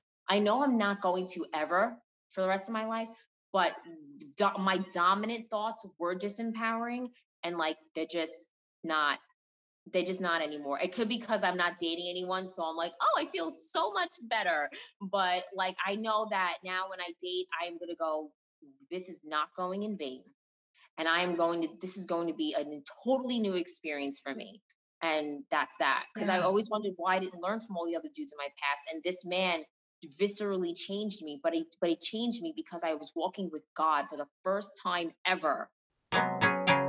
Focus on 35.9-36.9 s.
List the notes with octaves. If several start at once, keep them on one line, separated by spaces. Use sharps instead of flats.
C3 F#3 G#3 B3
F#3 B3 C#4 G#4
C#3 F#3 G#4 F5 G5